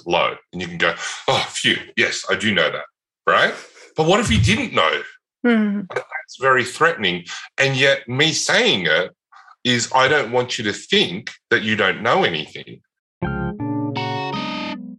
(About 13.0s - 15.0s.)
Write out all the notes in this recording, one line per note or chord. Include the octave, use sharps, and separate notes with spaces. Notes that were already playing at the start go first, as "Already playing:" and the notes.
C2 C#3 F3 G#3 G5 F6
A#2 C#3 D4
F#4 A#5
F#3 G#3 B3 D4 D#5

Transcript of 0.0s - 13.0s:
low. And you can go, oh, phew, yes, I do know that. Right. But what if you didn't know? Mm-hmm. That's very threatening. And yet, me saying it is, I don't want you to think that you don't know anything.